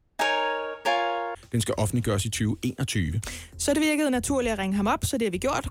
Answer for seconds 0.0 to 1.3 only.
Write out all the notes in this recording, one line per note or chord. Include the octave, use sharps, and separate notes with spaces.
D#4 A#4 C#5 G#5
F4 A#4 C#5 G#5